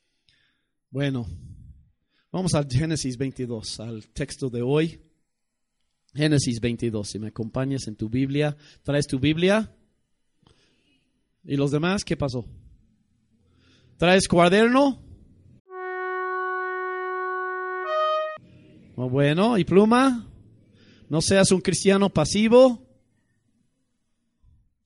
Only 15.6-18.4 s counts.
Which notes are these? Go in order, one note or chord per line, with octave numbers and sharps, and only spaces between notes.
F#4
D#5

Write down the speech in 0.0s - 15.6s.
Bueno, vamos al Génesis 22, al texto de hoy. Génesis 22, si me acompañas en tu Biblia, ¿traes tu Biblia? ¿Y los demás qué pasó? ¿Traes cuaderno?